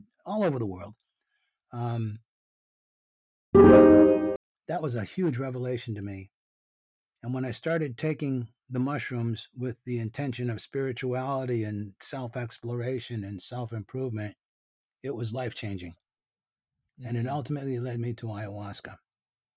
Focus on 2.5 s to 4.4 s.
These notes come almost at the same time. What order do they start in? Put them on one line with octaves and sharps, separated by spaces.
G4 G#4 D#4 C5 D#5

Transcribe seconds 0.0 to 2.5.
all over the world. Um,